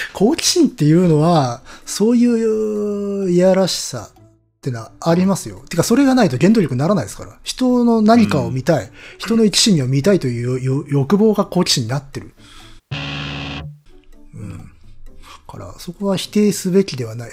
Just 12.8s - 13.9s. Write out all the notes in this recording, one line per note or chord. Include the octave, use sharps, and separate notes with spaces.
D2 C#4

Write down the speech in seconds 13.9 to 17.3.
うん。だから、そこは否定すべきではない。